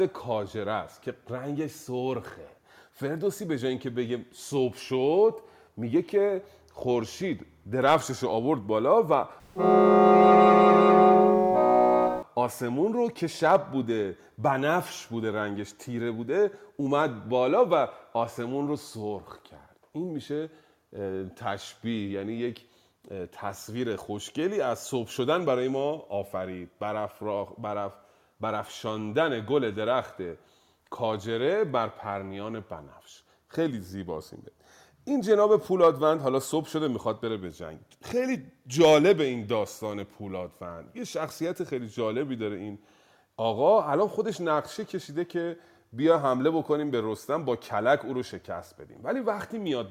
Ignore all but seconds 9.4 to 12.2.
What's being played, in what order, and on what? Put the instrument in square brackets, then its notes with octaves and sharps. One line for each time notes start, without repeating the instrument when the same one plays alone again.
[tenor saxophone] F3 [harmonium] F#3 [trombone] G#3 [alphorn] F#4
[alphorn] B2 [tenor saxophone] D#4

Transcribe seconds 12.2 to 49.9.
آسمون رو که شب بوده بنفش بوده رنگش تیره بوده اومد بالا و آسمون رو سرخ کرد. این میشه تشبیه یعنی یک تصویر خوشگلی از صبح شدن برای ما آفرید. برف برف برافشاندن گل درخت کاجره بر پرنیان بنفش. خیلی زیباست این این جناب پولادوند حالا صبح شده می‌خواد بره به جنگ. خیلی جالب این داستان پولادوند. یه شخصیت خیلی جالبی داره این. آقا الان خودش نقشه کشیده که بیا حمله بکنیم به رستم با کلک او رو شکست بدیم. ولی وقتی میاد